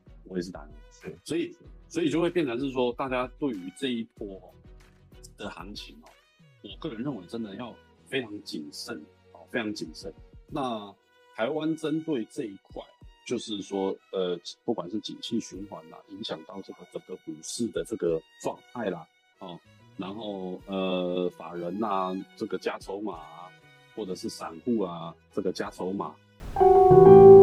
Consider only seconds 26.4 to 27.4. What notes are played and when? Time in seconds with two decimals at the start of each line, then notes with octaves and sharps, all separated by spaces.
26.56 G5
26.60 G3 F#4 F#5
26.75 G3 F#4 F#5
26.90 E3 F#4 F#5
27.05 A2 G4 G5
27.21 G3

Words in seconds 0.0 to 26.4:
我也是打一个对，所以所以就会变成是说，大家对于这一波的行情哦，我个人认为真的要非常谨慎哦，非常谨慎。那台湾针对这一块。就是说，呃，不管是景气循环啦，影响到这个整个股市的这个状态啦，哦，然后呃，法人呐，这个加筹码，或者是散户啊，这个加筹码，